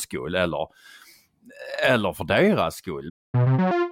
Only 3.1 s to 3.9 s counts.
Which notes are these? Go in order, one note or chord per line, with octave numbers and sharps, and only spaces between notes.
B2
C3
F#3
F4